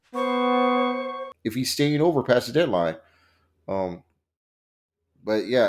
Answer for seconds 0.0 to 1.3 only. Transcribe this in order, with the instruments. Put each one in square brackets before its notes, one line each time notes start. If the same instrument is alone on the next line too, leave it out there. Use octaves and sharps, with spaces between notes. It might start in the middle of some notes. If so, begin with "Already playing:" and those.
[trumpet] B3 [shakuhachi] C5 [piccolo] C#6